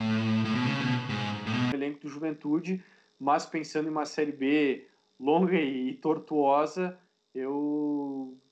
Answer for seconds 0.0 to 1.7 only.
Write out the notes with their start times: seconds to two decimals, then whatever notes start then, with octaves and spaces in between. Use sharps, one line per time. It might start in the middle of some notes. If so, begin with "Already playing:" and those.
Already playing: A2
0.45 A2
0.55 B2
0.66 C#3
0.81 B2
1.10 G#2
1.46 A2
1.53 B2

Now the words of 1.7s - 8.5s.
elenco do Juventude, mas pensando em uma Série B longa e tortuosa, eu